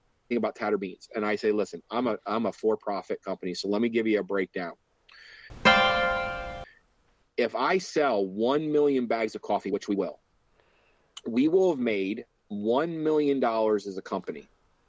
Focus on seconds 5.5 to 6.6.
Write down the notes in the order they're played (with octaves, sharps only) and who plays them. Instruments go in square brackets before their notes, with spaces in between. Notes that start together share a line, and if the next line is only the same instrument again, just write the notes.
[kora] C5 D5 F5 G5